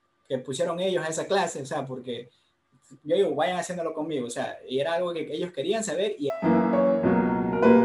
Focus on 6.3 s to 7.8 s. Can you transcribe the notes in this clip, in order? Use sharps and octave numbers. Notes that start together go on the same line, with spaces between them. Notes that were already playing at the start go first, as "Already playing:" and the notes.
Already playing: E5
F#2 E3 A#3
C#5
C#2 B2 F#3 A#3
A#4
A#2 G3 A#3 B4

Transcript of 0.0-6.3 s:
que pusieron ellos a esa clase, o sea, porque yo digo, vayan haciéndolo conmigo, o sea, y era algo que ellos querían saber y